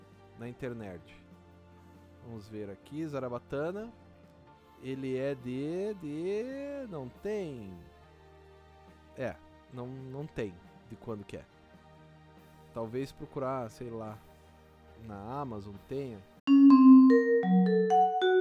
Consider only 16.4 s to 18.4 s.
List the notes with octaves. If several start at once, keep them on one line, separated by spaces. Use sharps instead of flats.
C#4
C4
A#4
F#3
A4
F#5
F#4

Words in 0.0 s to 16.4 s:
na internet. Vamos ver aqui, Zarabatana. Ele é de de não tem. É, não não tem de quando que é. Talvez procurar, sei lá, na Amazon tenha,